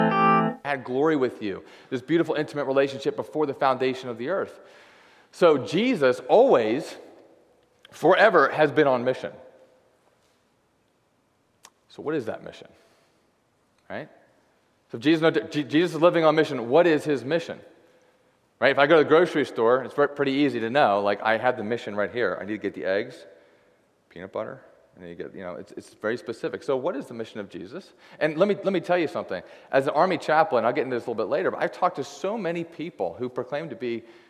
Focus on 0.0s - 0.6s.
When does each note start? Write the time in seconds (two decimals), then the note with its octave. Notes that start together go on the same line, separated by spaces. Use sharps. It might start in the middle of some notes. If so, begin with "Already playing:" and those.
Already playing: E3 A3 C4
0.11 G4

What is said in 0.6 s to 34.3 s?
had glory with you. This beautiful, intimate relationship before the foundation of the earth. So Jesus always, forever, has been on mission. So, what is that mission? Right? So, Jesus, Jesus is living on mission. What is his mission? Right? If I go to the grocery store, it's pretty easy to know. Like, I have the mission right here. I need to get the eggs, peanut butter, and you get, you know, it's, it's very specific. So, what is the mission of Jesus? And let me, let me tell you something. As an army chaplain, I'll get into this a little bit later, but I've talked to so many people who proclaim to be